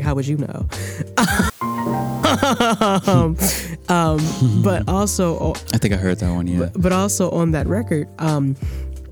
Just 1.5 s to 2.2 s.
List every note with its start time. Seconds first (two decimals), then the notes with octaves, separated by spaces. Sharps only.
1.61 A#2 C6
1.78 A#5
1.86 C2
1.94 G5